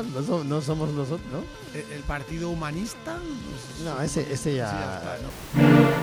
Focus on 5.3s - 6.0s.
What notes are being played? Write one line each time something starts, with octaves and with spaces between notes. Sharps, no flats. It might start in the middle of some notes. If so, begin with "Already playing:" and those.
C#3 E3 A#3 D4